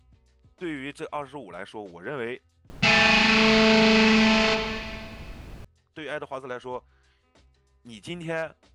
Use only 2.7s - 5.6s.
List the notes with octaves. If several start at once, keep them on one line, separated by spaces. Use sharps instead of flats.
A3 G#4